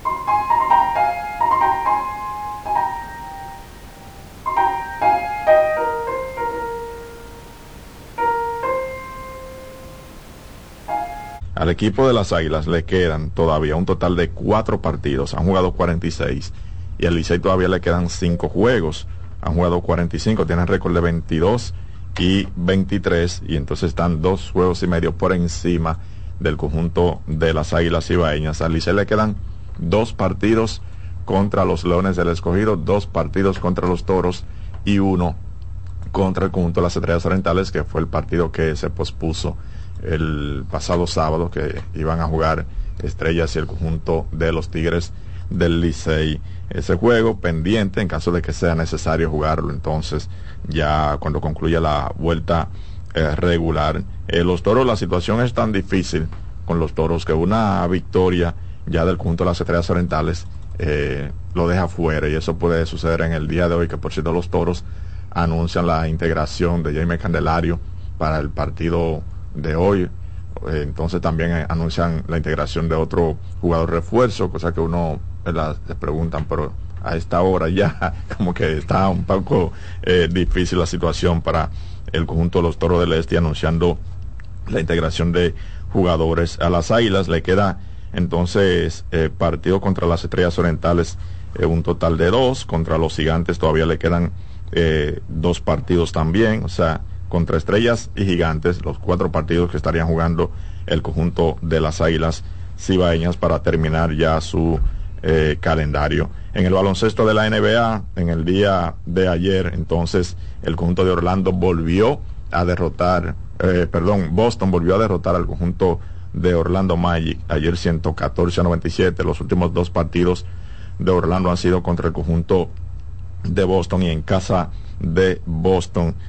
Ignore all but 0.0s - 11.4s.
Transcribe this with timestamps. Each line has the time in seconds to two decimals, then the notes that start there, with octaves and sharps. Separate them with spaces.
0.05 C6
0.27 G#5 C6
0.50 A#5
0.60 C6
0.70 G5 A#5
0.95 F5 G#5
1.41 A#5
1.51 C6
1.61 G5 A#5
1.85 G#5 C6
2.66 G#5
2.75 G5 A#5
4.46 C6
4.56 G5 A#5
5.01 F5 G#5
5.47 D#5 G5
5.77 A#4
6.07 C5
6.37 A#4
6.51 A#4
8.18 A#4
8.63 C5
10.88 F5 G#5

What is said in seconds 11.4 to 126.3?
Al equipo de las Águilas le quedan todavía un total de cuatro partidos, han jugado 46 y al Licey todavía le quedan cinco juegos, han jugado 45, tienen récord de 22 y 23 y entonces están dos juegos y medio por encima del conjunto de las Águilas Ibaeñas. Al Licey le quedan dos partidos contra los Leones del Escogido, dos partidos contra los Toros y uno contra el conjunto de las Estrellas Orientales, que fue el partido que se pospuso el pasado sábado, que iban a jugar Estrellas y el conjunto de los Tigres del Licey. Ese juego pendiente en caso de que sea necesario jugarlo, entonces ya cuando concluya la vuelta eh, regular. Eh, los toros, la situación es tan difícil con los toros que una victoria ya del conjunto de las estrellas orientales eh, lo deja fuera y eso puede suceder en el día de hoy que por cierto los toros anuncian la integración de Jaime Candelario para el partido de hoy entonces también anuncian la integración de otro jugador refuerzo cosa que uno se preguntan pero a esta hora ya como que está un poco difícil la situación para el conjunto de los Toros del Este anunciando la integración de jugadores a las Águilas. Le queda entonces eh, partido contra las Estrellas Orientales, eh, un total de dos. Contra los Gigantes todavía le quedan eh, dos partidos también. O sea, contra Estrellas y Gigantes, los cuatro partidos que estarían jugando el conjunto de las Águilas Cibaeñas para terminar ya su calendario. En el baloncesto de la NBA, en el día de ayer, entonces el conjunto de Orlando volvió a derrotar, eh, perdón, Boston volvió a derrotar al conjunto de Orlando Magic. Ayer 114 a 97. Los últimos dos partidos de Orlando han sido contra el conjunto de Boston y en casa de Boston.